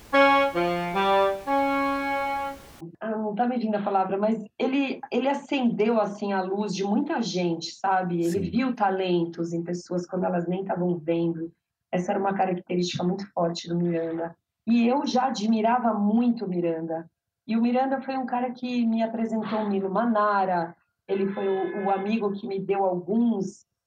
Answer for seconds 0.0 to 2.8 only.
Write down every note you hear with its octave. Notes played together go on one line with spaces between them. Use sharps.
C#4
F3
G3
C#4